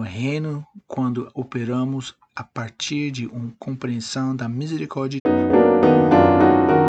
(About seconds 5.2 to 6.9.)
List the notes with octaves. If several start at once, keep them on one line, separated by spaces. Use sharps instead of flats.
F#2 B3 D#4
B3
F#3 A#3 D4
D#3 B3 D#4
F#2 D4 F4
F#3 D#4 F#4
D#3 F#4 A#4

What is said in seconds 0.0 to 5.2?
reino quando operamos a partir de uma compreensão da misericórdia